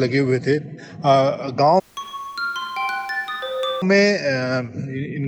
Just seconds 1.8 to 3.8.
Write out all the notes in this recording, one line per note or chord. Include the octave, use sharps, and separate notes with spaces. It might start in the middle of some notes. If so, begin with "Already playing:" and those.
C#6
F6
C6
G5
F#6
A6
D#6
C5
D6